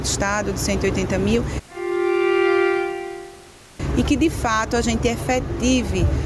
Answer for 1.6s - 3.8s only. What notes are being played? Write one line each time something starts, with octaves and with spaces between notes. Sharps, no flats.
F4 G4